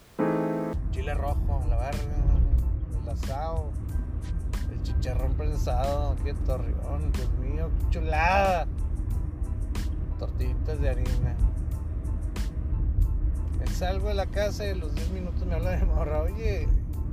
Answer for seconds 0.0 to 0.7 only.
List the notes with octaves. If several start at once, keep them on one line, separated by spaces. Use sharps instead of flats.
E3 A3 C4 D#4 G#4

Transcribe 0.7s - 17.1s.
chile rojo, la verga, el asado chicharrón prensado qué torreón, Dios mío, qué chulada. De harina. Salgo de la casa y a los 10 minutos me habla de morra, oye,